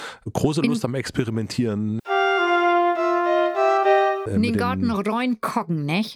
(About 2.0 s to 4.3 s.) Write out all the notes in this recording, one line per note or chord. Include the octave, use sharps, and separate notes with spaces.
G4 F5
F4
F4 E5
D#5
G4 E5
G4 D#5